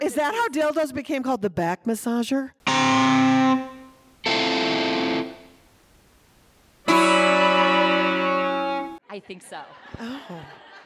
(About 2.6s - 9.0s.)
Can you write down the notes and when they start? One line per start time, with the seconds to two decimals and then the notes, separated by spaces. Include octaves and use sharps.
2.68 C4 A#5
4.26 C4 E4 F4 A4
6.88 F#3 C#4 E4 D5 B5